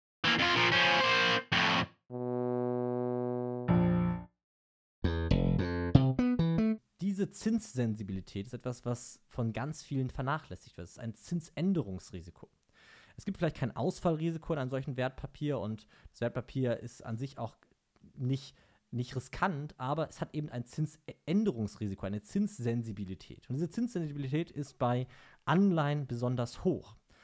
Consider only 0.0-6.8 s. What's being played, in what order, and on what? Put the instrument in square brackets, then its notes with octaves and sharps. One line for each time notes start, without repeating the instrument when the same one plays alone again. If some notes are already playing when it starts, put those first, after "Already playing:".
[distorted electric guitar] E3 A#3
F2 F4
A#2 F3
F3 C#4
A#3 C5
F2 A2
[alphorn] B2
[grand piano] A#1 F2
[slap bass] E2
F1
F2
C3
B3
E3
A3